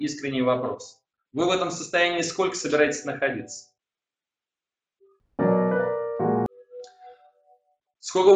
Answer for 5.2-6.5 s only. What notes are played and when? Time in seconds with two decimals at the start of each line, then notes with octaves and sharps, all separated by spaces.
5.39 B2 F#3 A#4 D5
5.71 B4
5.79 A#4 D5
6.19 A#2 F3 G#3 F#4 A#4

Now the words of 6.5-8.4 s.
Сколько